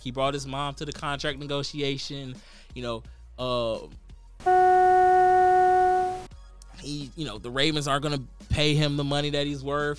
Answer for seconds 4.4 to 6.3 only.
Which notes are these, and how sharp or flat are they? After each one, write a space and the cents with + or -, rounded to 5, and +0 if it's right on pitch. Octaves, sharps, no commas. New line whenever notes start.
F#4 -10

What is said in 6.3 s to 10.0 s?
he, you know, the Ravens aren't going to pay him the money that he's worth.